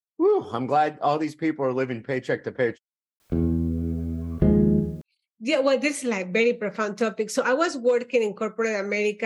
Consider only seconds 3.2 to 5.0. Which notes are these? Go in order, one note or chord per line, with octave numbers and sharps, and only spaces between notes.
E2
D#2 F3 G#3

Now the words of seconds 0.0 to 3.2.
whew, I'm glad all these people are living paycheck to paycheck.